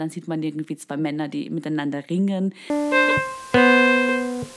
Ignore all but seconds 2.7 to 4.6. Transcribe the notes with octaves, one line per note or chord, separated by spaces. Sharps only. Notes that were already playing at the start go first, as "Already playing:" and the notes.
Already playing: D4
C5
B3 C5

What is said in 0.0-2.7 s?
dann sieht man irgendwie zwei Männer, die miteinander ringen,